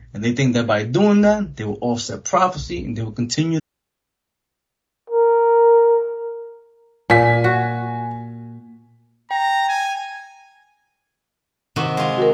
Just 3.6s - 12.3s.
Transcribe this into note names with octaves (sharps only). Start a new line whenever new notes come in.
A#4
A#2 G#5 B6
F#4
G5 A#5
G#5
C3 D#3 F#4
G#3 F4
F#4 A#4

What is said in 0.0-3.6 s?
And they think that by doing that, they will offset prophecy and they will continue